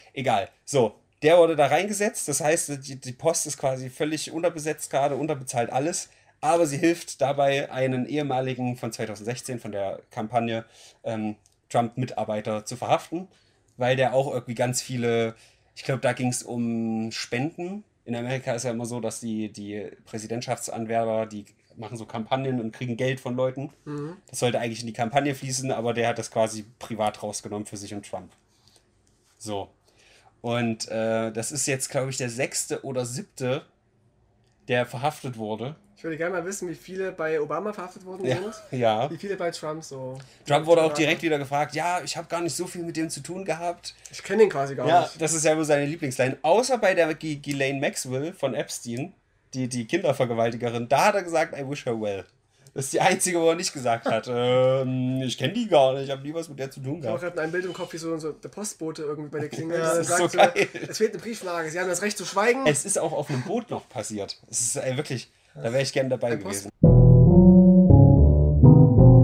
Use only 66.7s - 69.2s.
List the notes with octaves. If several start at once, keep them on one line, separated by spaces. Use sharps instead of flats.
F1 B2 E3
F3 F#3
D1 G#2 C#3 C#4
D2
A2 C3 D#3 B3
F1 B2 F3 C4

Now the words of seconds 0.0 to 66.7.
Egal. So, der wurde da reingesetzt. Das heißt, die, die Post ist quasi völlig unterbesetzt gerade, unterbezahlt alles. Aber sie hilft dabei, einen ehemaligen von 2016, von der Kampagne ähm, Trump-Mitarbeiter zu verhaften, weil der auch irgendwie ganz viele, ich glaube, da ging es um Spenden. In Amerika ist ja immer so, dass die, die Präsidentschaftsanwerber, die machen so Kampagnen und kriegen Geld von Leuten. Das sollte eigentlich in die Kampagne fließen, aber der hat das quasi privat rausgenommen für sich und Trump. So. Und äh, das ist jetzt, glaube ich, der sechste oder siebte, der verhaftet wurde. Ich würde gerne mal wissen, wie viele bei Obama verhaftet worden Ja. sind. ja. Wie viele bei Trump so. Trump wurde auch direkt wieder gefragt, ja, ich habe gar nicht so viel mit dem zu tun gehabt. Ich kenne ihn quasi gar Ja, nicht. das ist ja wohl seine Lieblingsline. Außer bei der G Ghislaine Maxwell von Epstein, die, die Kindervergewaltigerin, da hat er gesagt, I wish her well. Das ist die einzige, wo er nicht gesagt hat, ähm, ich kenne die gar nicht, ich habe nie was mit der zu tun Ich habe gehabt. gerade ein Bild im Kopf, wie so, so der Postbote irgendwie bei der Klingel Ja, das ist so geil. es fehlt eine Briefmarke, Sie haben das Recht zu schweigen. Es ist auch auf einem Boot noch passiert. Es ist ey, wirklich, da wäre ich gern dabei ein gewesen.